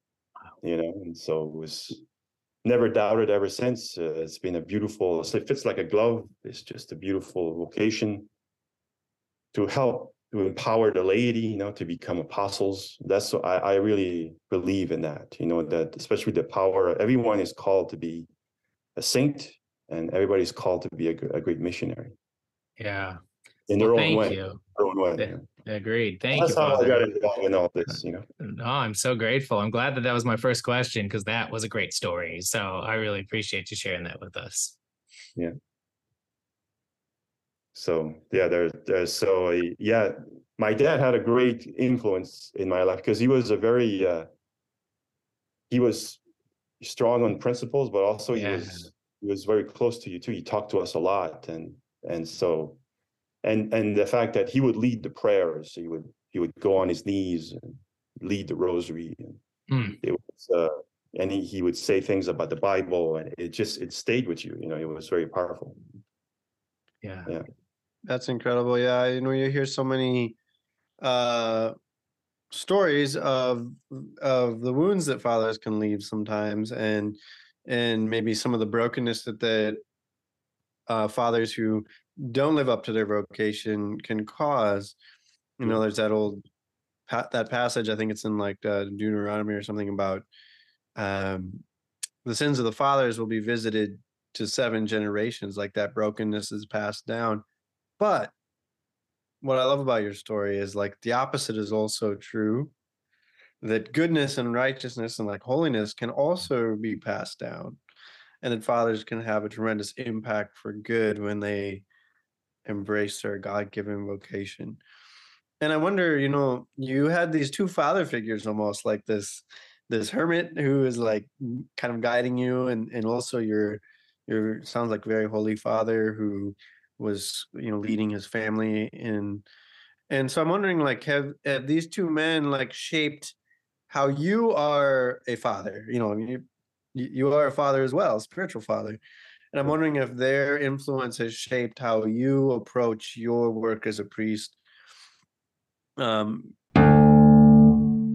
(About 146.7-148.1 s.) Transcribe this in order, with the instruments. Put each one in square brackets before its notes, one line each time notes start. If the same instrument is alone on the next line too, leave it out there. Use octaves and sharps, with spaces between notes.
[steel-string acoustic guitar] D2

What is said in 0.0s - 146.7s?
Wow. You know, and so it was never doubted ever since. Uh, it's been a beautiful. So it fits like a glove. It's just a beautiful vocation to help to empower the laity, you know, to become apostles. That's I, I really believe in that, you know, that especially the power, everyone is called to be a saint and everybody's called to be a, a great missionary. Yeah. In their well, own way. You. Their own way. Yeah. Agreed. Thank That's you. That's how I got involved in all this, you know. Uh, no, I'm so grateful. I'm glad that that was my first question because that was a great story. So I really appreciate you sharing that with us. Yeah so yeah there's there's so uh, yeah my dad had a great influence in my life because he was a very uh, he was strong on principles, but also Yeah. he was he was very close to you too. He talked to us a lot, and and so and and the fact that he would lead the prayers, he would he would go on his knees and lead the rosary, and Hmm. it was uh, and he, he would say things about the Bible, and it just it stayed with you. You know, it was very powerful. Yeah. Yeah. That's incredible. Yeah, you know, you hear so many uh stories of of the wounds that fathers can leave sometimes and and maybe some of the brokenness that the uh fathers who don't live up to their vocation can cause. You know, there's that old that passage, I think it's in like uh, Deuteronomy or something about um the sins of the fathers will be visited to seven generations like that brokenness is passed down but what I love about your story is like the opposite is also true. That goodness and righteousness and like holiness can also be passed down. And that fathers can have a tremendous impact for good when they embrace their God given vocation. And I wonder, you know, you had these two father figures almost like this this hermit who is like kind of guiding you and and also your your sounds like very holy father who was you know leading his family in and so i'm wondering like have, have these two men like shaped how you are a father? You know you you are a father as well spiritual father and i'm wondering if their influence has shaped how you approach your work as a priest um